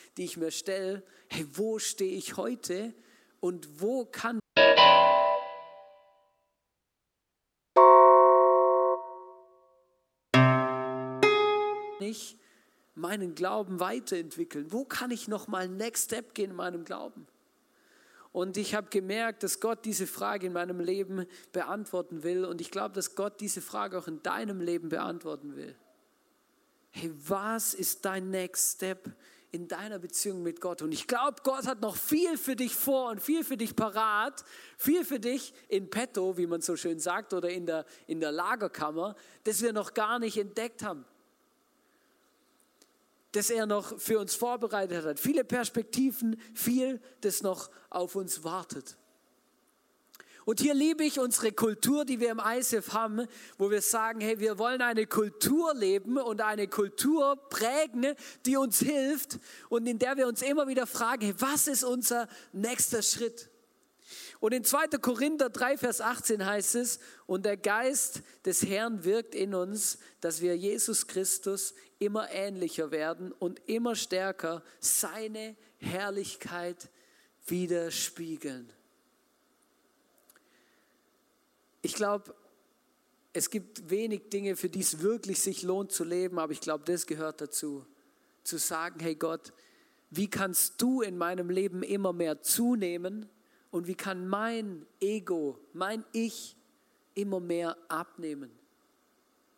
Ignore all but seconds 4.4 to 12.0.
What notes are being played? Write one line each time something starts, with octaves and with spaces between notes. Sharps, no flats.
E4 A#4 C#5 D#5
B4 D5 E5 G5 B5 C6
F#4 C5 E5 A#5 C6 C#6
C3
G#4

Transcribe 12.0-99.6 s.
ich meinen Glauben weiterentwickeln? Wo kann ich noch mal Next Step gehen in meinem Glauben? Und ich habe gemerkt, dass Gott diese Frage in meinem Leben beantworten will. Und ich glaube, dass Gott diese Frage auch in deinem Leben beantworten will. Hey, was ist dein Next Step in deiner Beziehung mit Gott. Und ich glaube, Gott hat noch viel für dich vor und viel für dich parat, viel für dich in petto, wie man so schön sagt, oder in der, in der Lagerkammer, das wir noch gar nicht entdeckt haben. Das er noch für uns vorbereitet hat. Viele Perspektiven, viel, das noch auf uns wartet. Und hier liebe ich unsere Kultur, die wir im ISF haben, wo wir sagen, hey, wir wollen eine Kultur leben und eine Kultur prägen, die uns hilft und in der wir uns immer wieder fragen, hey, was ist unser nächster Schritt? Und in 2. Korinther 3, Vers 18 heißt es, und der Geist des Herrn wirkt in uns, dass wir Jesus Christus immer ähnlicher werden und immer stärker seine Herrlichkeit widerspiegeln. Ich glaube, es gibt wenig Dinge, für die es wirklich sich lohnt zu leben, aber ich glaube, das gehört dazu. Zu sagen, hey Gott, wie kannst du in meinem Leben immer mehr zunehmen und wie kann mein Ego, mein Ich immer mehr abnehmen?